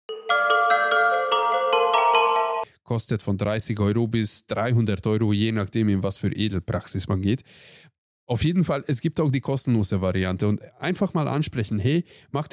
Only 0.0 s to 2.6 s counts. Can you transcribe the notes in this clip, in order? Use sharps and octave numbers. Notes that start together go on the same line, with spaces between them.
A4
D5 F5 D6 F6
A4 D6 F6
D5 F5 E6 G6
A4 D6 F6
C5 F5
A4 A#5 D6
C5 F5
A#4 A5 C6
E5 G5 A#5 D6
A#4 A5 C6
E5 G5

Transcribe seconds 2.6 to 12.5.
kostet von 30 Euro bis 300 Euro, je nachdem, in was für Edelpraxis man geht. Auf jeden Fall, es gibt auch die kostenlose Variante und einfach mal ansprechen, hey, macht